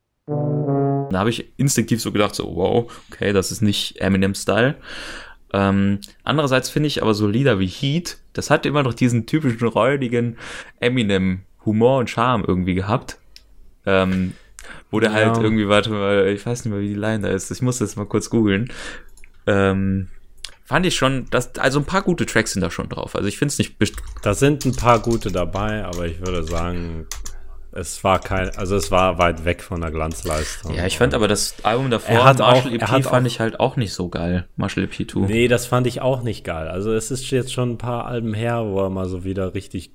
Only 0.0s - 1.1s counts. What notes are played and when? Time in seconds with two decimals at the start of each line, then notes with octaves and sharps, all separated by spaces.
0.29 B2 D3
0.65 C#3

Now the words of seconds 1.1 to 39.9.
Da habe ich instinktiv so gedacht, so, wow, okay, das ist nicht Eminem-Style. Ähm, andererseits finde ich aber so Lieder wie Heat, das hat immer noch diesen typischen räudigen Eminem-Humor und Charme irgendwie gehabt. Ähm, wo der Ja. halt irgendwie, warte mal, ich weiß nicht mehr, wie die Line da ist. Ich muss das mal kurz googeln. Ähm, fand ich schon, dass, also ein paar gute Tracks sind da schon drauf. Also ich finde es nicht Da sind ein paar gute dabei, aber ich würde sagen, es war kein, also es war weit weg von der Glanzleistung. Ja, ich fand aber das Album davor, Er hat auch- Marshall EP, er hat fand auch- ich halt auch nicht so geil. Marshall EP 2. Nee, das fand ich auch nicht geil. Also es ist jetzt schon ein paar Alben her, wo er mal so wieder richtig